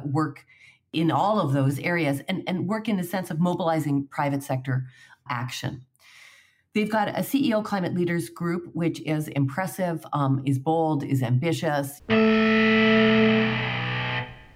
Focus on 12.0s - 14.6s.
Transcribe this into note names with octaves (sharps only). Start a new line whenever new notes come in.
B1 A3 E5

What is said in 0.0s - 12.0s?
work in all of those areas and, and work in the sense of mobilizing private sector action. They've got a CEO climate leaders group, which is impressive, um, is bold, is ambitious.